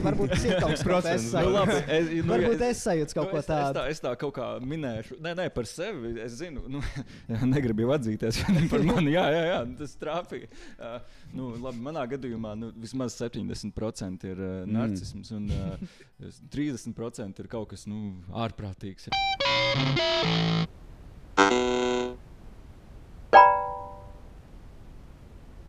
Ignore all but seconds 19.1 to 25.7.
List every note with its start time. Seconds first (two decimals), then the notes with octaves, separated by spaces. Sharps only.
19.13 G5
19.41 C#5 B5
19.75 C#3 C4
19.96 F4 E5
20.23 E3 A4
21.38 G2
21.50 B2
23.33 B4 D5 G5 A#5 B5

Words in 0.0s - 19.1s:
varbūt tas ir kaut kas tāds, Nu, labi, es, nu, Varbūt ja- es sajūtu kaut nu, ko es, es, tādu. tā, es tā kaut kā minēšu, nē, nē, par sevi. Es zinu, nu, negribu jau atzīties par mani. Jā, jā, jā tas trāpīja. Uh, nu, labi, manā gadījumā nu, vismaz 70% ir uh, narcisms, un uh, 30% ir kaut kas nu, ārprātīgs.